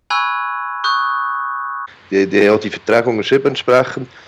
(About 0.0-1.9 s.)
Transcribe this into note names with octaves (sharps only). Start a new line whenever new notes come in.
G#5 B5 C#6 E6 F#6 G#6
C#6 D#6 F#6 G6